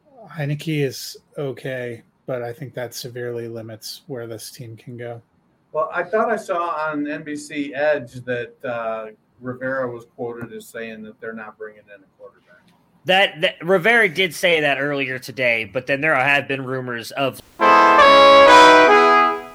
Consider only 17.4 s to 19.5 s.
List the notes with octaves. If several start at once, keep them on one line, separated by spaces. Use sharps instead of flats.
G#3 B3 E4 A4 C5
D5
G#3 C#4 E4 C#5
D#4 F#4 B4 E5 G5
B3 E4 G#4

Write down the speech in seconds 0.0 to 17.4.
Heinicke is okay, but I think that severely limits where this team can go. Well, I thought I saw on NBC Edge that uh, Rivera was quoted as saying that they're not bringing in a quarterback. That, that Rivera did say that earlier today, but then there have been rumors of